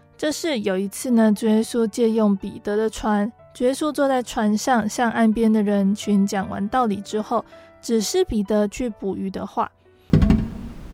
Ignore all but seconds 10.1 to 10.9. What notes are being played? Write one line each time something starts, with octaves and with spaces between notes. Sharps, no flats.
E3
A3
E4
A#3